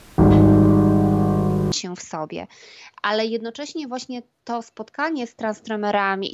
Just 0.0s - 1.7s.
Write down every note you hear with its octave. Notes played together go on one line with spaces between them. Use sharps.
G#1 G#2 G3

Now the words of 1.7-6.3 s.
się w sobie. Ale jednocześnie właśnie to spotkanie z transtremerami